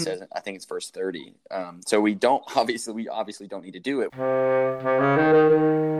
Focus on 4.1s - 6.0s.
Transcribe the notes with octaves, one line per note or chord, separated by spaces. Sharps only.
C3
C3
C#3
D#3
D#3
D#3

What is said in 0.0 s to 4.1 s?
says? I think it's verse thirty. Um, so we don't obviously we obviously don't need to do it.